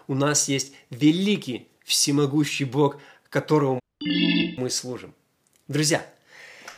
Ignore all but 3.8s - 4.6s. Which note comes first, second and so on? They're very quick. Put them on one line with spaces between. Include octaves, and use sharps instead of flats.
D4 F3 C#4 E4 A3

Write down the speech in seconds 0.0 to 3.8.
у нас есть великий, всемогущий Бог, которому